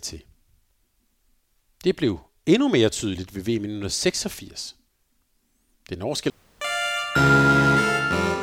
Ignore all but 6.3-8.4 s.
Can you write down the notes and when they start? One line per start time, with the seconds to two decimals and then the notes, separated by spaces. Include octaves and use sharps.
6.61 D5 F5
7.15 C#2 C#3 E3 F6
7.77 A4 F5
8.11 F2 G3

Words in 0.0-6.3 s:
til. Det blev endnu mere tydeligt ved VM 1986. Det norske